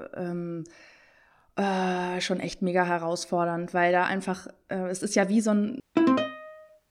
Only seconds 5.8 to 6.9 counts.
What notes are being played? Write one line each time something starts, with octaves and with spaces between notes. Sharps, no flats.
E4
C4
D#5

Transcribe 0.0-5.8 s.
ähm, äh, schon echt mega herausfordernd, weil da einfach, äh, es ist ja wie so ein,